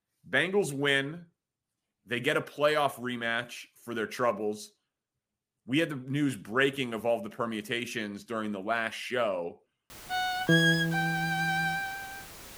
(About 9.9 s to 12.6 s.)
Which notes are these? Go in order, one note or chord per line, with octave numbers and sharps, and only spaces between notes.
F#5
E3 G#6
G5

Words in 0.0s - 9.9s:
Bengals win. They get a playoff rematch for their troubles. We had the news breaking of all the permutations during the last show.